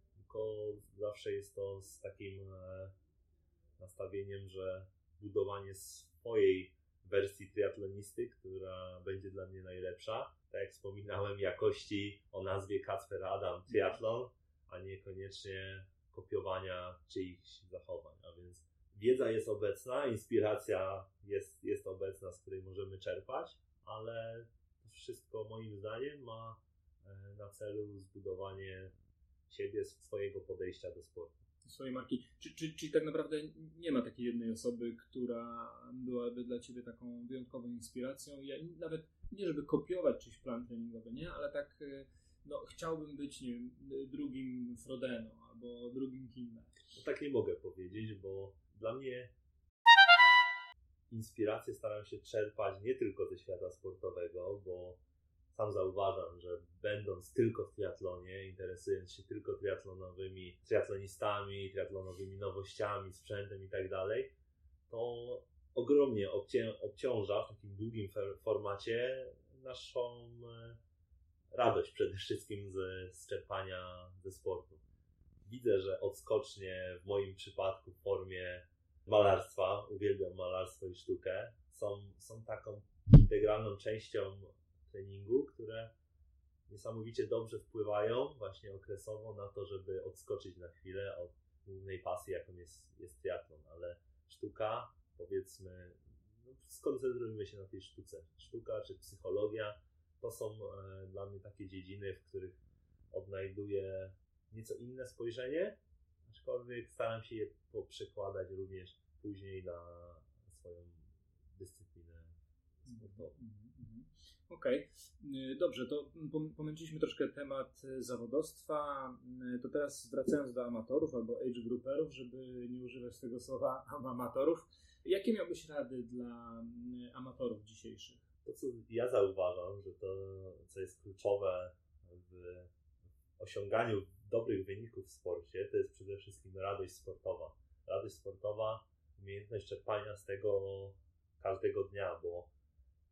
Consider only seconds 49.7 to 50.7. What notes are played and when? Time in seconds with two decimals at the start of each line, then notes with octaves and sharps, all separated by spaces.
49.86 A#5
49.97 G5
50.07 F5
50.18 B5